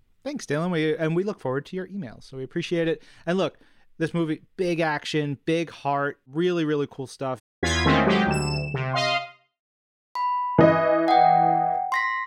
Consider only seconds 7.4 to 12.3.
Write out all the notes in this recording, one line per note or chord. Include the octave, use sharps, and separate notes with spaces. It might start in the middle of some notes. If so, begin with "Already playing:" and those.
E2 F4 G#6 B6
D#3 G#3 A3 C4 C#4
F#3 G#3 G4
D2 E7
C3
D#5 F5 C6
B5
E3 D#5
F#5 G5
C6 A#6 B6